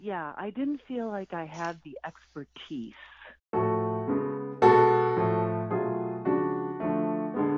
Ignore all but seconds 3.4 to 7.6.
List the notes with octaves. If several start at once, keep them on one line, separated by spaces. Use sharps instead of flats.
A2 F3 A3 F#4 A4
C#3 G#3 B3
B2 G#3 B3 F#4 A4
A2 F3 A3
B2 F#3 A3 F4 G#4
C#3 F3 G#3 D4 F#4
D3 F3 A3
D3 G#3 B3